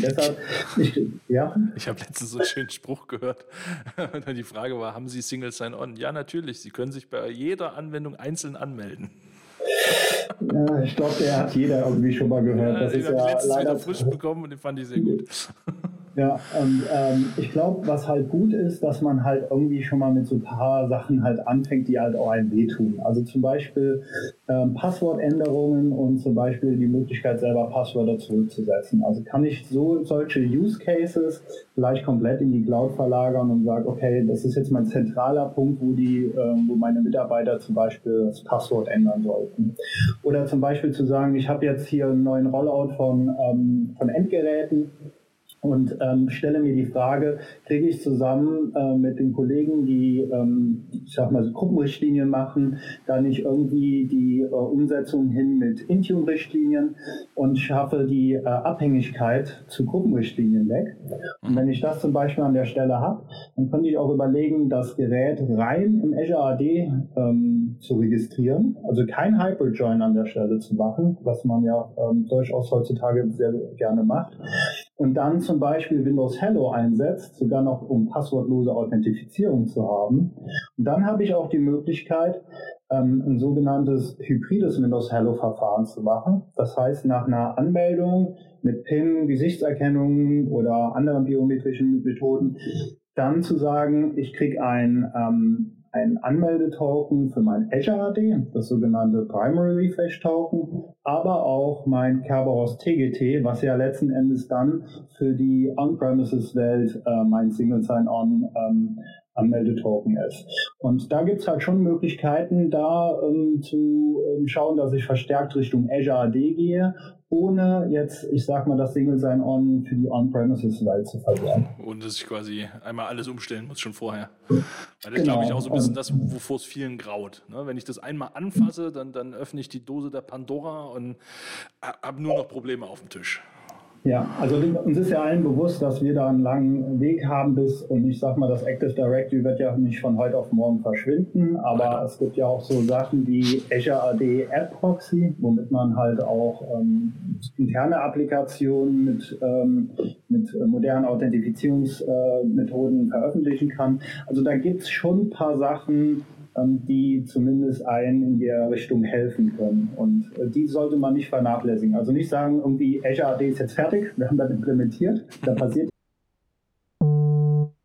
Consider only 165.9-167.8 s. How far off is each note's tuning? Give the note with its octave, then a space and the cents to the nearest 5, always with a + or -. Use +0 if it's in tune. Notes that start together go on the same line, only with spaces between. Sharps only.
D3 +20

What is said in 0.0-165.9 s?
Deshalb, ich, ja. Ich habe letztens so einen schönen Spruch gehört. die Frage war, haben Sie Single Sign-On? Ja, natürlich. Sie können sich bei jeder Anwendung einzeln anmelden anmelden. Ja, ich glaube, der hat jeder irgendwie schon mal gehört. Ja, das den ist ja letztens leider wieder frisch bekommen und den fand ich sehr gut. Ja, und ähm, ich glaube, was halt gut ist, dass man halt irgendwie schon mal mit so ein paar Sachen halt anfängt, die halt auch einem wehtun. Also zum Beispiel ähm, Passwortänderungen und zum Beispiel die Möglichkeit, selber Passwörter zurückzusetzen. Also kann ich so solche Use Cases vielleicht komplett in die Cloud verlagern und sage, okay, das ist jetzt mein zentraler Punkt, wo die, ähm, wo meine Mitarbeiter zum Beispiel das Passwort ändern sollten. Oder zum Beispiel zu sagen, ich habe jetzt hier einen neuen Rollout von, ähm, von Endgeräten und ähm, stelle mir die Frage, kriege ich zusammen äh, mit den Kollegen, die, ähm, ich sag mal, so Gruppenrichtlinien machen, da nicht irgendwie die äh, Umsetzung hin mit Intune-Richtlinien und schaffe die äh, Abhängigkeit zu Gruppenrichtlinien weg. Und wenn ich das zum Beispiel an der Stelle habe, dann könnte ich auch überlegen, das Gerät rein im Azure AD ähm, zu registrieren, also kein Hybrid-Join an der Stelle zu machen, was man ja ähm, durchaus heutzutage sehr gerne macht. Und dann zum Beispiel Windows Hello einsetzt, sogar noch um passwortlose Authentifizierung zu haben. Und dann habe ich auch die Möglichkeit, ähm, ein sogenanntes hybrides Windows Hello Verfahren zu machen. Das heißt, nach einer Anmeldung mit PIN, Gesichtserkennung oder anderen biometrischen Methoden, dann zu sagen, ich kriege ein ähm, ein Anmeldetoken für mein Azure AD, das sogenannte Primary Refresh Token, aber auch mein Kerberos TGT, was ja letzten Endes dann für die On-Premises-Welt äh, mein Single Sign-On ähm, Anmeldetoken ist. Und da gibt's halt schon Möglichkeiten, da ähm, zu ähm, schauen, dass ich verstärkt Richtung Azure AD gehe, ohne jetzt, ich sag mal, das Single Sign-On für die On-Premises-Welt zu verlieren. Und dass ich quasi einmal alles umstellen muss, schon vorher. Weil das genau. glaube ich auch so ein bisschen das, wovor es vielen graut. Ne? Wenn ich das einmal anfasse, dann, dann öffne ich die Dose der Pandora und habe nur noch Probleme auf dem Tisch. Ja, also uns ist ja allen bewusst, dass wir da einen langen Weg haben bis, und ich sag mal, das Active Directory wird ja nicht von heute auf morgen verschwinden, aber es gibt ja auch so Sachen wie Azure AD App Proxy, womit man halt auch ähm, interne Applikationen mit, ähm, mit modernen Authentifizierungsmethoden äh, veröffentlichen kann. Also da gibt's schon ein paar Sachen, die zumindest einen in der Richtung helfen können. Und äh, die sollte man nicht vernachlässigen. Also nicht sagen, irgendwie Azure AD ist jetzt fertig, wir haben das implementiert, da passiert